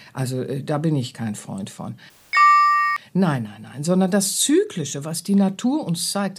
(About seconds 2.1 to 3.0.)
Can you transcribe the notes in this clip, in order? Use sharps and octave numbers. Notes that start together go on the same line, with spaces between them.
D6 A#6 C#7